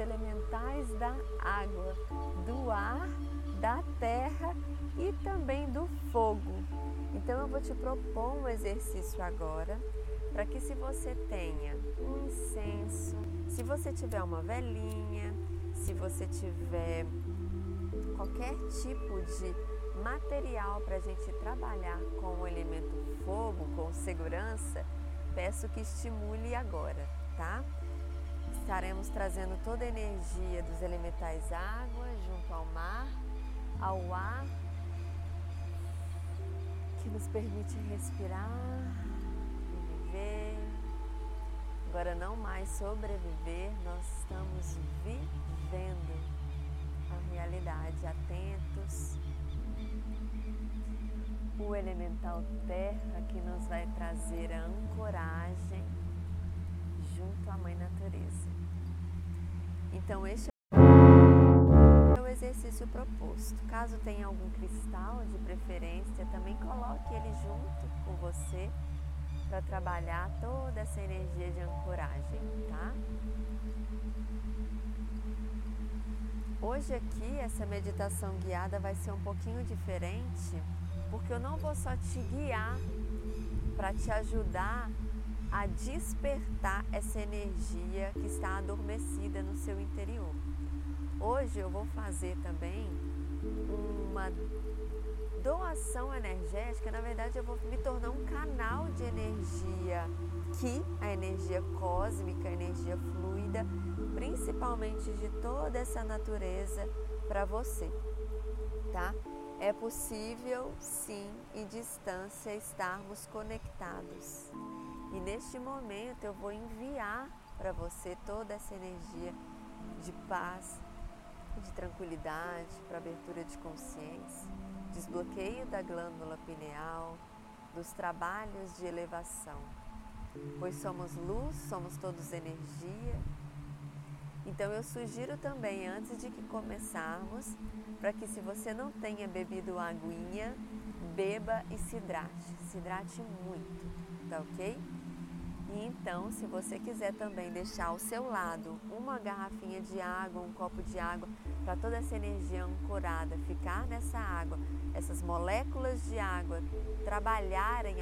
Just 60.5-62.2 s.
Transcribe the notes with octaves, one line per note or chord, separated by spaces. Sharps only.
F2 C#3
D2